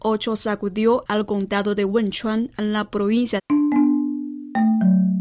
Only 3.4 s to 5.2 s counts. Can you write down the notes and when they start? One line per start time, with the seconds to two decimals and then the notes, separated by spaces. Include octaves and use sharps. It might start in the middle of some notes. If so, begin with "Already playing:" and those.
3.50 D4
3.72 B3
3.76 D4
4.55 A3
4.81 F#3